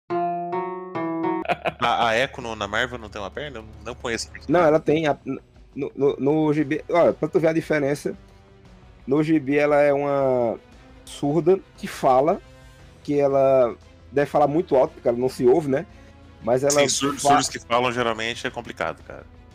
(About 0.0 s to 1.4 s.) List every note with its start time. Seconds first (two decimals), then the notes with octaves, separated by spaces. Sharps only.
0.10 F3
0.52 F#3
0.95 E3
1.23 F#3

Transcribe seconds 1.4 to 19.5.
A, a Echo no- na Marvel não tem uma perna? Eu não conheço. Não, ela tem. a- no, no, no gibi. Olha, pra tu ver a diferença. No gibi ela é uma surda que fala. Que ela deve falar muito alto, porque ela não se ouve, né? Mas ela. Sim, surdos que falam geralmente é complicado, cara.